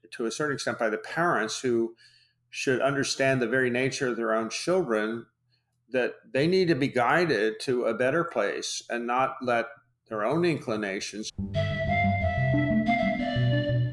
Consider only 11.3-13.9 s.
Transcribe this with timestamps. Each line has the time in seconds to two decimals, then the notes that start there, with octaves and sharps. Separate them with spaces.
11.38 G2
11.54 D3 E5
11.71 G2
11.87 G2 F5
12.04 G3
12.21 F2 E5
12.37 C3
12.54 D4
12.70 A3
12.86 B3 F5
12.98 E5
13.02 G3
13.19 B3 D5
13.36 B2
13.52 D4
13.69 B2